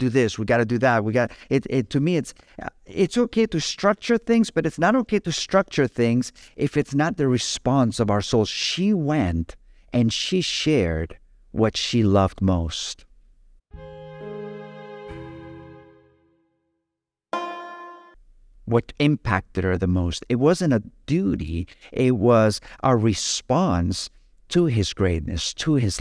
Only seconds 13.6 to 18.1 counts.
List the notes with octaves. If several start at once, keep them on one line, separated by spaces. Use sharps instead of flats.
D#3 G#4 C5
G#3 A4
E2 C3 E4
F4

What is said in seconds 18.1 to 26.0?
what impacted her the most. It wasn't a duty. It was a response to His greatness, to His